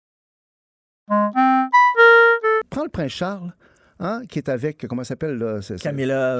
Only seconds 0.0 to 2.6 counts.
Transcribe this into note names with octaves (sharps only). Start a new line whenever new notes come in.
G#3
C4
B5
A#4
A4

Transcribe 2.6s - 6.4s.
Prends le prince Charles. Hein, qui est avec, comment ça s'appelle? Là, c'est- c'est- Camilla.